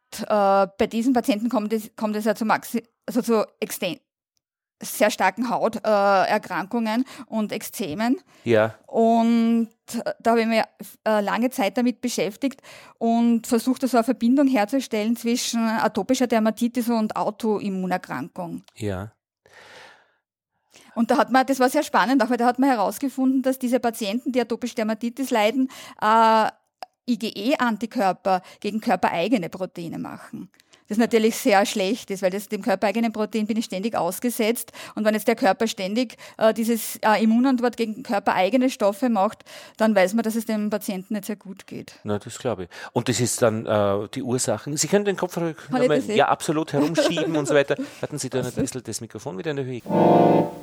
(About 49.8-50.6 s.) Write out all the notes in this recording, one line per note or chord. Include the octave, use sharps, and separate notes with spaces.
A#2 E3 F#3 G#3 A#3 D4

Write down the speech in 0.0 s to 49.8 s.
äh, bei diesen Patienten kommt es, kommt es ja zu Maxi also zu exten sehr starken Hauterkrankungen äh, Erkrankungen und Ekzemen. Ja. Und da habe ich mich äh, lange Zeit damit beschäftigt und versucht, so eine Verbindung herzustellen zwischen atopischer Dermatitis und Autoimmunerkrankung. Ja. Und da hat man, das war sehr spannend, auch weil da hat man herausgefunden, dass diese Patienten, die atopische Dermatitis leiden, äh, IgE-Antikörper gegen körpereigene Proteine machen. Das natürlich sehr schlecht ist, weil das dem körpereigenen Protein bin ich ständig ausgesetzt. Und wenn jetzt der Körper ständig äh, dieses äh, Immunantwort gegen körpereigene Stoffe macht, dann weiß man, dass es dem Patienten nicht sehr gut geht. Na, das glaube ich. Und das ist dann äh, die Ursachen. Sie können den Kopf das eh? ja absolut herumschieben und so weiter. Hatten Sie da ein bisschen das Mikrofon wieder in der Höhe?